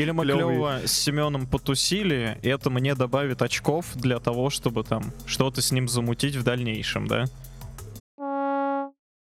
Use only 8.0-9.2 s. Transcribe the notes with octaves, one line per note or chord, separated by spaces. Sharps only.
C#4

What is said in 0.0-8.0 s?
Или мы Клёвый. клево с Семеном потусили, это мне добавит очков для того, чтобы там что-то с ним замутить в дальнейшем, да?